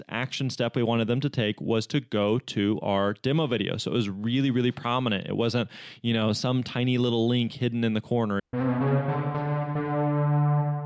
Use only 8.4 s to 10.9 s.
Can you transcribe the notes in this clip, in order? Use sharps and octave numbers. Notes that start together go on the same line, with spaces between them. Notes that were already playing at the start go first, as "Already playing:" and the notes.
B2
C3
B2
C#3
D3
D3
D3